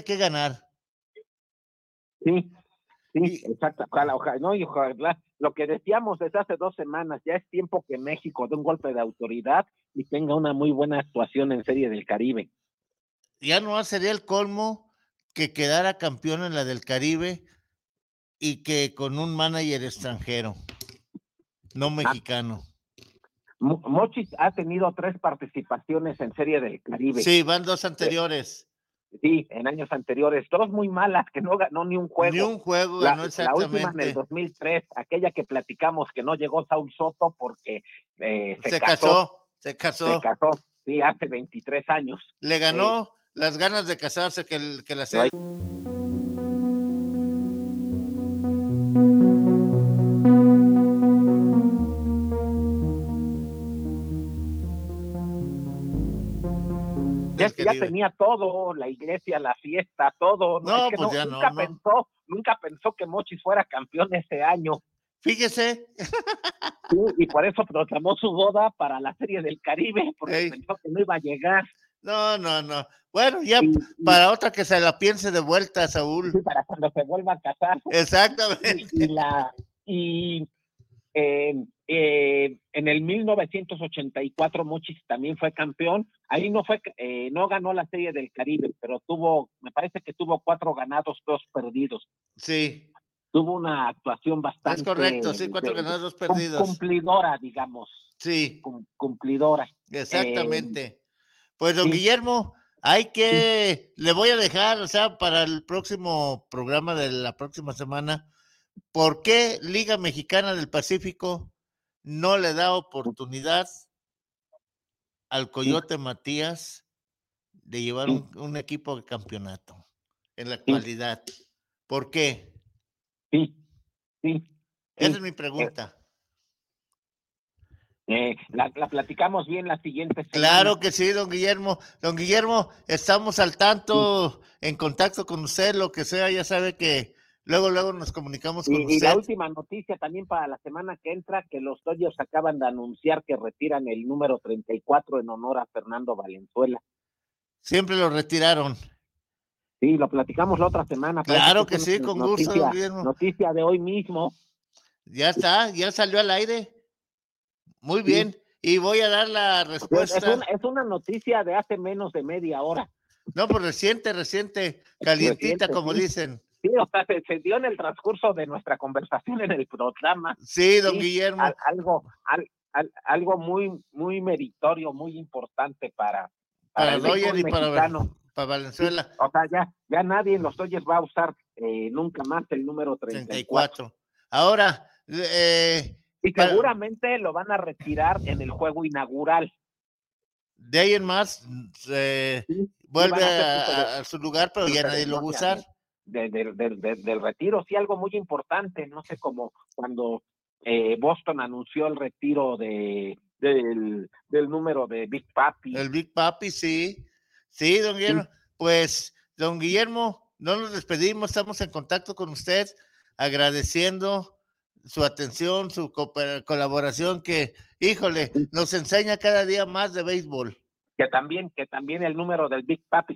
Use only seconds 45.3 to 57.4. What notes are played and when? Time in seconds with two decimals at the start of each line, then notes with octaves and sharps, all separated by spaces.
45.33 F3
45.60 F#2
45.86 B3
46.12 F#2
46.38 B3
46.63 B3
46.89 F3
47.14 B3
47.40 F#2
47.66 F#2
47.92 F#2
48.17 B3
48.44 B3
48.69 B2
48.95 B3
49.20 F#3
49.47 F#3
49.73 B2
49.99 F#3
50.25 B3
50.49 B3
50.76 B3
51.02 B3
51.27 F#3
51.53 A#3
51.79 D#2
52.06 A#3
52.31 A#3
52.57 D#2
52.82 D#3
53.09 A#3
53.35 D#2
53.61 D#2
53.85 D#3
54.11 D#3
54.37 D#2
54.63 F3
54.89 F3
55.14 F3
55.41 C#3
55.66 C#3
55.93 G#1
56.19 G#1
56.44 F3
56.70 F3
56.96 C#3